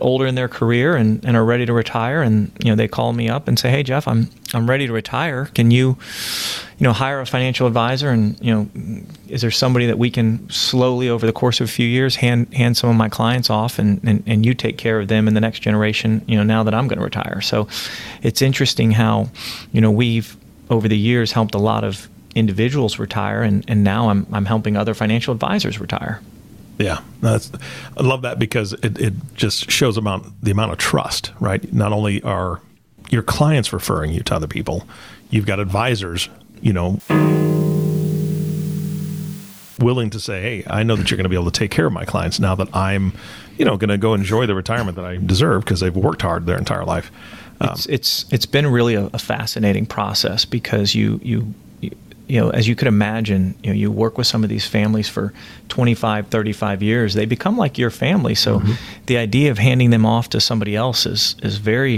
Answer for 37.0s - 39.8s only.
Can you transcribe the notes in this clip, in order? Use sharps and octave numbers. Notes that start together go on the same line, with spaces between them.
G2 D#3 F#3 G#3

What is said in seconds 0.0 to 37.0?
older in their career and, and are ready to retire and you know they call me up and say hey jeff i'm i'm ready to retire. Can you you know hire a financial advisor and you know is there somebody that we can slowly over the course of a few years hand hand some of my clients off and and, and you take care of them in the next generation you know now that i'm going to retire? So it's interesting how you know we've over the years helped a lot of individuals retire and, and now I'm, I'm helping other financial advisors retire. Yeah, that's I love that because it, it just shows about the amount of trust, right? Not only are your clients referring you to other people, you've got advisors, you know,